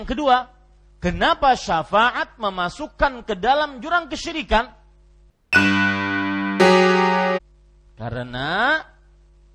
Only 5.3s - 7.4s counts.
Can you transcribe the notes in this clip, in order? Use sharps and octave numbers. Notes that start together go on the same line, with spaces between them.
G2 F#6 D#7 E7
F#3 G4 G#4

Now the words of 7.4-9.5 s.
Karena